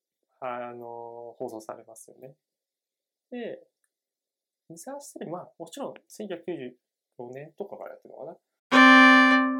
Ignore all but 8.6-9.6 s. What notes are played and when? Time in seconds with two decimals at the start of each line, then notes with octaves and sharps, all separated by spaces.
8.72 C4 D5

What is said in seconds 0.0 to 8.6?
あの放送されますよね。で、目覚ましテレビ、まあもちろん1994年とかからやってるのかな。